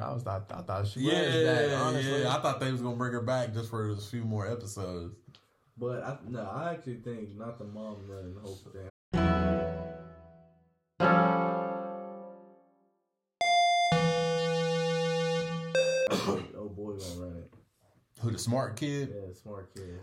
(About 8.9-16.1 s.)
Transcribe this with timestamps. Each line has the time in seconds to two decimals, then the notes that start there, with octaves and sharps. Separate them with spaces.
9.14 E2 E3 F#3 B3 C#4 E4
11.00 F3 G3 C#4 A4
13.41 F5
13.92 E3
15.75 C5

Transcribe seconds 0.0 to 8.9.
I was I, I thought she was yeah, back. Honestly, yeah. I thought they was gonna bring her back just for a few more episodes. But I, no, I actually think not the mom running the whole thing.